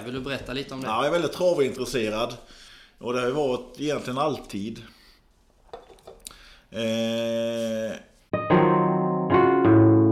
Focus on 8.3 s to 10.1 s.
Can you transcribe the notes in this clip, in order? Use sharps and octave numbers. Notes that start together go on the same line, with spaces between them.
D#5
D#3 F3 F#3 C4
C#3 F4 F#4
A2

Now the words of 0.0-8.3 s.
Vill du berätta lite om det? Ja, jag är väldigt travintresserad. Och det har ju varit egentligen alltid. Eh,